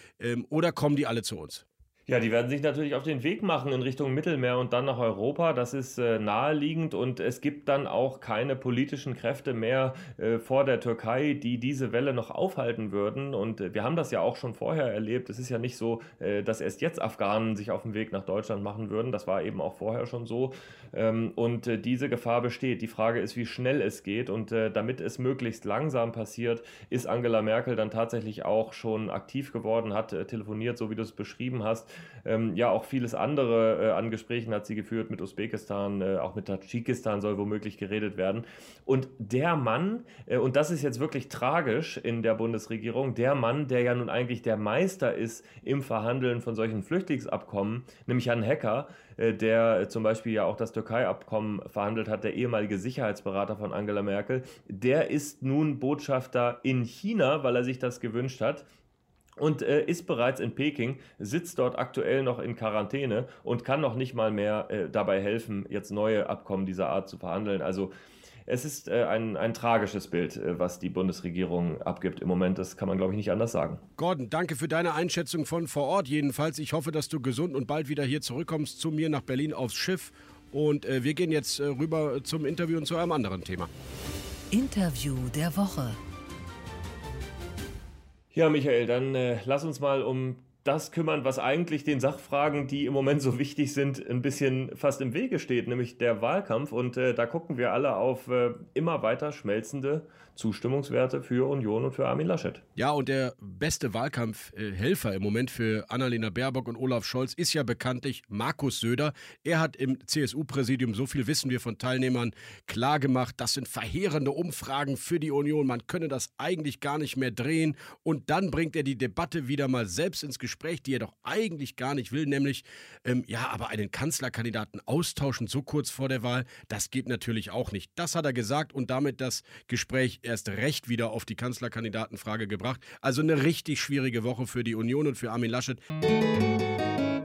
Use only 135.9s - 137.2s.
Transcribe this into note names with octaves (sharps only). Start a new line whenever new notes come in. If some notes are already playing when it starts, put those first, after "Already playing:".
Already playing: D#3
F#4 A4
A3
G#4 B4
G#2
F#4 A4
G#2 F#4 A4
D#4 F#4
D#3
C#4 E4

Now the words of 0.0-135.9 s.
Ähm, oder kommen die alle zu uns? Ja, die werden sich natürlich auf den Weg machen in Richtung Mittelmeer und dann nach Europa. Das ist äh, naheliegend und es gibt dann auch keine politischen Kräfte mehr äh, vor der Türkei, die diese Welle noch aufhalten würden. Und äh, wir haben das ja auch schon vorher erlebt. Es ist ja nicht so, äh, dass erst jetzt Afghanen sich auf den Weg nach Deutschland machen würden. Das war eben auch vorher schon so. Ähm, und äh, diese Gefahr besteht. Die Frage ist, wie schnell es geht. Und äh, damit es möglichst langsam passiert, ist Angela Merkel dann tatsächlich auch schon aktiv geworden, hat telefoniert, so wie du es beschrieben hast ähm, ja, auch vieles andere äh, an Gesprächen hat sie geführt mit Usbekistan, äh, auch mit Tadschikistan soll womöglich geredet werden. Und der Mann, äh, und das ist jetzt wirklich tragisch in der Bundesregierung, der Mann, der ja nun eigentlich der Meister ist im Verhandeln von solchen Flüchtlingsabkommen, nämlich Jan Hecker, äh, der zum Beispiel ja auch das Türkei-Abkommen verhandelt hat, der ehemalige Sicherheitsberater von Angela Merkel, der ist nun Botschafter in China, weil er sich das gewünscht hat. Und äh, ist bereits in Peking, sitzt dort aktuell noch in Quarantäne und kann noch nicht mal mehr äh, dabei helfen, jetzt neue Abkommen dieser Art zu verhandeln. Also es ist äh, ein, ein tragisches Bild, äh, was die Bundesregierung abgibt im Moment. Das kann man, glaube ich, nicht anders sagen. Gordon, danke für deine Einschätzung von vor Ort jedenfalls. Ich hoffe, dass du gesund und bald wieder hier zurückkommst zu mir nach Berlin aufs Schiff. Und äh, wir gehen jetzt äh, rüber zum Interview und zu einem anderen Thema. Interview der Woche. Ja, Michael, dann äh, lass uns mal um das kümmern, was eigentlich den Sachfragen, die im Moment so wichtig sind, ein bisschen fast im Wege steht, nämlich der Wahlkampf. Und äh, da gucken wir alle auf äh, immer weiter schmelzende Zustimmungswerte für Union und für Armin Laschet. Ja, und der beste Wahlkampfhelfer im Moment für Annalena Baerbock und Olaf Scholz ist ja bekanntlich Markus Söder. Er hat im CSU-Präsidium, so viel wissen wir von Teilnehmern, klargemacht, das sind verheerende Umfragen für die Union. Man könne das eigentlich gar nicht mehr drehen. Und dann bringt er die Debatte wieder mal selbst ins Gespräch die er doch eigentlich gar nicht will, nämlich, ähm, ja, aber einen Kanzlerkandidaten austauschen so kurz vor der Wahl, das geht natürlich auch nicht. Das hat er gesagt und damit das Gespräch erst recht wieder auf die Kanzlerkandidatenfrage gebracht. Also eine richtig schwierige Woche für die Union und für Armin Laschet.